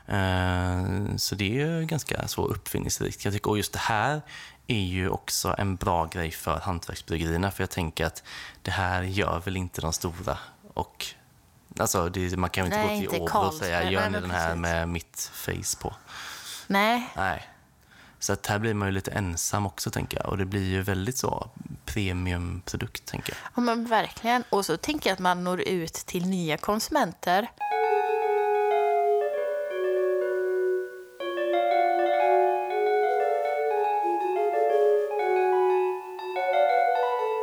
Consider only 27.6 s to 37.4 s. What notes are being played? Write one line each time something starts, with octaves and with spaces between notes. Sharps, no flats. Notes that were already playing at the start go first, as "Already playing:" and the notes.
G#5
A4 F#5
A5
G#4
A5
A4 G#5
G#4 F#5
G#5
F#5
F5
D5
C#5
B4
F#4 C#5
D5
C#5
B4
F4 C#5
D5
F5
F4 F#4 F#5
D5
F5
F#5
F#4 G#5
G#4 F#5
F#5
F5
B4
A4 D5
F#5
G#4 G#5
A5
G#5
F4
F#4 A5
G#4 F5
A4 D5
G#4 C#5
G#5
F#4 F#5
G#5
B5
A5
F#4 A5
C#5 F#5
D5 F5
B4 F#5
B4 A5
B5
A4 A5